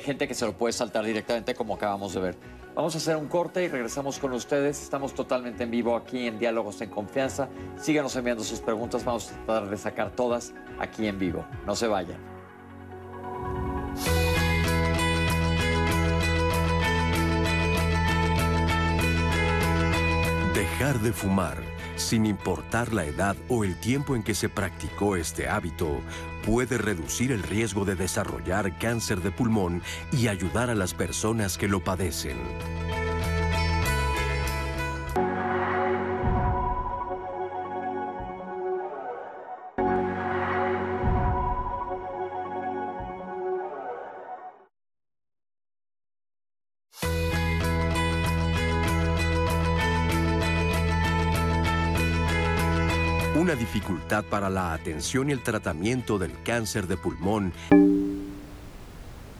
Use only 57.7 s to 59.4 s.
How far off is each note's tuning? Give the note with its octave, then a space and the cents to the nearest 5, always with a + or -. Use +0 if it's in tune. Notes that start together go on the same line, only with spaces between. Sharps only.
F#3 -30 D4 +0 G4 +35